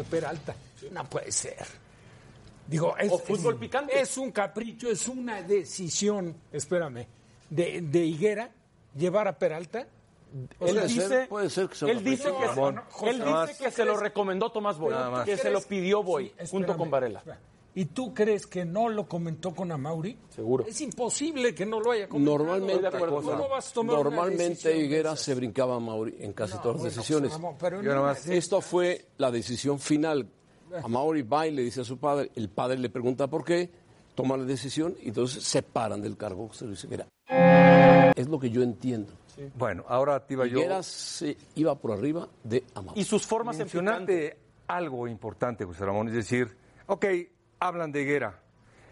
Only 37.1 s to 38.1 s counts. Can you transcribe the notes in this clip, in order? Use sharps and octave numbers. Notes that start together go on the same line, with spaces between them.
C#3 F3 C4 G#5